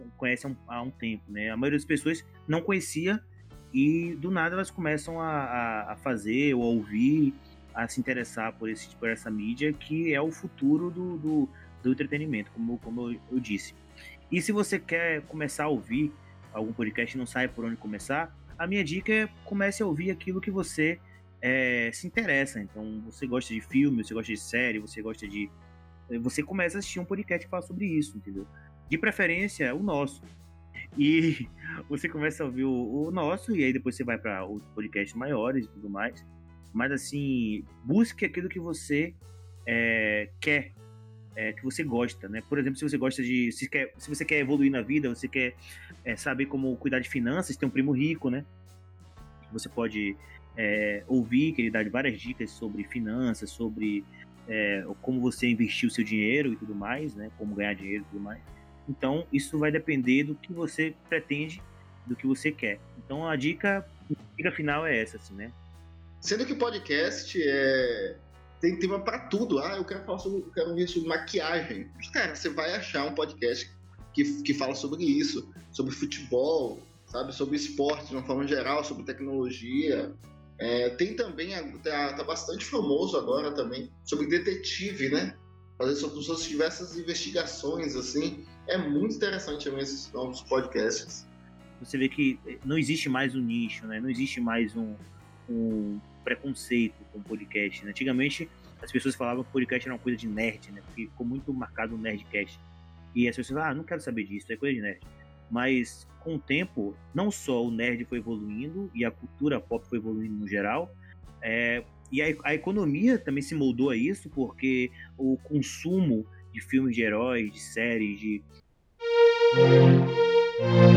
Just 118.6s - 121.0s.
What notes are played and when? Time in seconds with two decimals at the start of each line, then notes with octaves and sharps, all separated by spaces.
118.98 A#4
119.51 C3 F3
120.04 A#4
120.57 A#2 F3 C5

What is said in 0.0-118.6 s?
conhece há um, há um tempo, né? A maioria das pessoas não conhecia e do nada elas começam a, a, a fazer ou a ouvir, a se interessar por, esse, por essa mídia que é o futuro do, do, do entretenimento, como, como eu, eu, disse. E se você quer começar a ouvir algum podcast e não sabe por onde começar, a minha dica é comece a ouvir aquilo que você é, se interessa. Então, você gosta de filme, você gosta de série, você gosta de. Você começa a assistir um podcast que fala sobre isso, entendeu? De preferência, o nosso. E você começa a ouvir o, o nosso, e aí depois você vai para os podcasts maiores e tudo mais. Mas assim, busque aquilo que você é, quer, é, que você gosta, né? Por exemplo, se você gosta de. Se, quer, se você quer evoluir na vida, você quer é, saber como cuidar de finanças, tem um primo rico, né? Você pode é, ouvir, que ele dá várias dicas sobre finanças, sobre é, como você investir o seu dinheiro e tudo mais, né? Como ganhar dinheiro e tudo mais. Então, isso vai depender do que você pretende, do que você quer. Então, a dica, a dica final é essa, assim, né? Sendo que podcast é tem tema para tudo. Ah, eu quero falar sobre, eu quero ver sobre maquiagem. Cara, você vai achar um podcast que, que fala sobre isso, sobre futebol, sabe, sobre esporte de uma forma geral, sobre tecnologia. É, tem também, tá, tá, bastante famoso agora também, sobre detetive, né? fazer sobre suas diversas investigações, assim. É muito interessante também esses novos podcasts. Você vê que não existe mais um nicho, né? Não existe mais um, um preconceito com podcast. Né? Antigamente, as pessoas falavam que podcast era uma coisa de nerd, né? Porque ficou muito marcado o nerdcast. E as pessoas ah, não quero saber disso, é coisa de nerd. Mas, com o tempo, não só o nerd foi evoluindo e a cultura pop foi evoluindo no geral, é, e a, a, economia também se moldou a isso, porque o consumo de filmes de heróis, de séries, de,